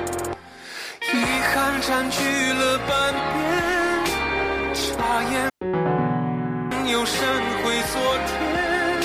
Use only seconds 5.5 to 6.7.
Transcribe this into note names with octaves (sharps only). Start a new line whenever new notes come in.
F#3
E3
D3
B2